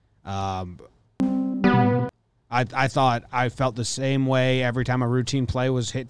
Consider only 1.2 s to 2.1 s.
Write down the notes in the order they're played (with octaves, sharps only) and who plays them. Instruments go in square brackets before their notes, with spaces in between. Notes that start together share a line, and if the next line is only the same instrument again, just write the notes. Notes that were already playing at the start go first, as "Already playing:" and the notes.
Already playing: [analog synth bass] G3 [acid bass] C4
[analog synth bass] G3 [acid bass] B3
[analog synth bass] B2
A2
B2